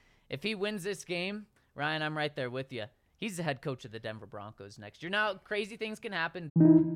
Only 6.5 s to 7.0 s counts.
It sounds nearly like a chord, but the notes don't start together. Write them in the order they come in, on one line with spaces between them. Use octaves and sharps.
E3 D#4 E4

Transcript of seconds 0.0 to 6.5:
if he wins this game, Ryan, I'm right there with you. He's the head coach of the Denver Broncos next year. Now, crazy things can happen.